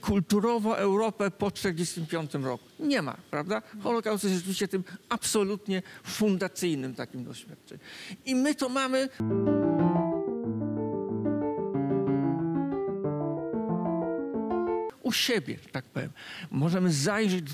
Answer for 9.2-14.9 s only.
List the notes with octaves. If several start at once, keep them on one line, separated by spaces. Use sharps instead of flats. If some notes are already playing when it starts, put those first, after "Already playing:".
Already playing: A2
G3
D4
E3
F3
E4
G4
A#3
A2
D4
A4
G3
A2
D4
A4
G3
C#3
G3
C#3
E3
E3
C#4
G4
G3
D3
E4
A#4
A3
F3
E4
A#4
C#4
A3
F4
A4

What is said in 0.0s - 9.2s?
kulturowo Europę po 1945 roku. Nie ma, prawda? Holokaust jest rzeczywiście tym absolutnie fundacyjnym takim doświadczeniem. I my to mamy